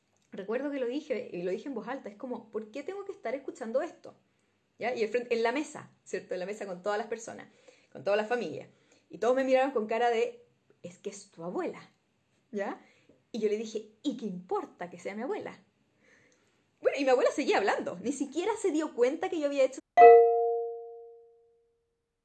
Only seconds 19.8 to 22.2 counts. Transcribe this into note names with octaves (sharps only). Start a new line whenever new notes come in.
A#4 F5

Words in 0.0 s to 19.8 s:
recuerdo que lo dije y lo dije en voz alta, es como, ¿por qué tengo que estar escuchando esto? ¿Ya? Y en la mesa, ¿cierto? En la mesa con todas las personas, con toda la familia. Y todos me miraron con cara de, es que es tu abuela, ¿ya? Y yo le dije, ¿y qué importa que sea mi abuela? Bueno, y mi abuela seguía hablando, ni siquiera se dio cuenta que yo había hecho